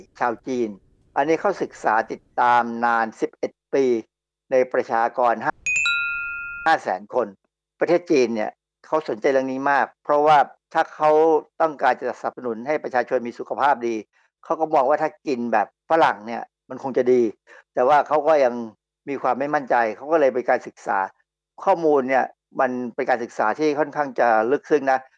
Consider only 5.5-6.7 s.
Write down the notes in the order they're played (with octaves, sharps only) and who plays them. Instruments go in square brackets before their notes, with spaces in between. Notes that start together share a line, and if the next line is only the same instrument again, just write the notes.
[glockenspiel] D#7
E7
F6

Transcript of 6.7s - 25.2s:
500,000คน ประเทศจีนเนี่ยเขาสนใจเรื่องนี้มาก เพราะว่าถ้าเขาต้องการจะสนับสนุนให้ประชาชนมีสุขภาพดีเขาก็มองว่าถ้ากินแบบฝรั่งเนี่ย มันคงจะดีแต่ว่าเขาก็ยังมีความไม่มั่นใจเขาก็เลยไปการศึกษาข้อมูลเนี่ยมันเป็นการศึกษาที่ค่อนข้างจะลึกซึ้งนะ